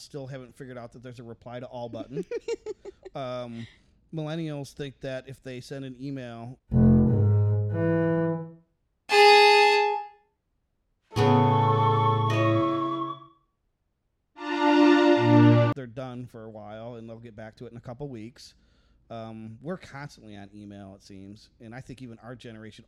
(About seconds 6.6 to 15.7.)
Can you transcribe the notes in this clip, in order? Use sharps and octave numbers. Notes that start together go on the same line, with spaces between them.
F1
G#2
E3
G#4 A5
A2 C#3 B3 G#4 A4 C#6
E4 C#5 D#5
D4 F4 A5 A#5
A#2 D4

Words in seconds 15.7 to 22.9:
they're done for a while and they'll get back to it in a couple weeks. Um, we're constantly on email, it seems, and I think even our generation